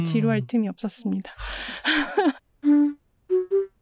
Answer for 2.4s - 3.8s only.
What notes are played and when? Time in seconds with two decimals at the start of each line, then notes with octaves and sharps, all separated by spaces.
2.64 D4
3.30 F#4
3.51 G4